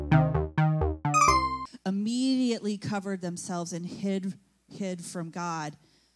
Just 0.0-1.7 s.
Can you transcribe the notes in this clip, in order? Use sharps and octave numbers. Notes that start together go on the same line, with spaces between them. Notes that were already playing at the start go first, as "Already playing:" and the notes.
Already playing: D2
C3 D#3
D#2
D#3
D#2
D3
D#6
D6
C2 C6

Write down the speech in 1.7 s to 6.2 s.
immediately covered themselves and hid, hid from God,